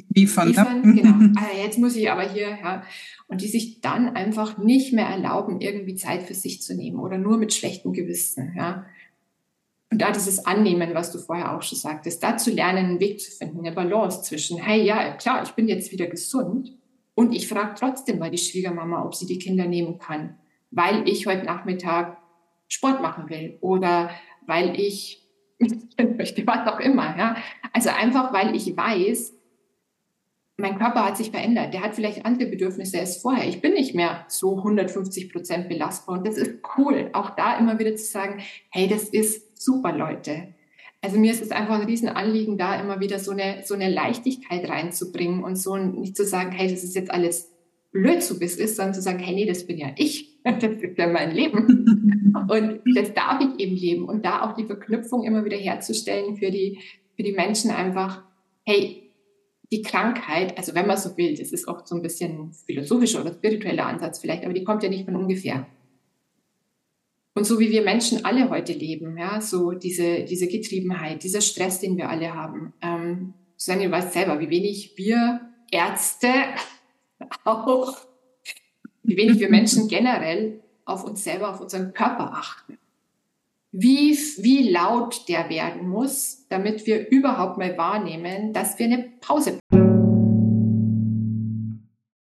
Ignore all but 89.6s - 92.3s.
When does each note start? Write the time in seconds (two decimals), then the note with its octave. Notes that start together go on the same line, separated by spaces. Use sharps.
89.72 A2 C3 F#3 G3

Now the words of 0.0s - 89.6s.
Liefern, liefern ja. genau. Also jetzt muss ich aber hier, ja. Und die sich dann einfach nicht mehr erlauben, irgendwie Zeit für sich zu nehmen oder nur mit schlechtem Gewissen, ja. Und da dieses Annehmen, was du vorher auch schon sagtest, da zu lernen, einen Weg zu finden, eine Balance zwischen, hey, ja, klar, ich bin jetzt wieder gesund und ich frage trotzdem mal die Schwiegermama, ob sie die Kinder nehmen kann, weil ich heute Nachmittag Sport machen will oder weil ich möchte, was auch immer. Ja? Also einfach, weil ich weiß, mein Körper hat sich verändert. Der hat vielleicht andere Bedürfnisse als vorher. Ich bin nicht mehr so 150 Prozent belastbar. Und das ist cool, auch da immer wieder zu sagen, hey, das ist super, Leute. Also mir ist es einfach ein Riesenanliegen, da immer wieder so eine, so eine Leichtigkeit reinzubringen und so nicht zu sagen, hey, das ist jetzt alles blöd, so wie es ist, sondern zu sagen, hey, nee, das bin ja ich. Das ist ja mein Leben. Und das darf ich eben leben. Und da auch die Verknüpfung immer wieder herzustellen für die, für die Menschen einfach, hey, die Krankheit, also wenn man so will, das ist auch so ein bisschen philosophischer oder spiritueller Ansatz vielleicht, aber die kommt ja nicht von ungefähr. Und so wie wir Menschen alle heute leben, ja, so diese, diese Getriebenheit, dieser Stress, den wir alle haben, ähm, Susanne, du weißt selber, wie wenig wir Ärzte auch, wie wenig wir Menschen generell auf uns selber, auf unseren Körper achten wie, wie laut der werden muss, damit wir überhaupt mal wahrnehmen, dass wir eine Pause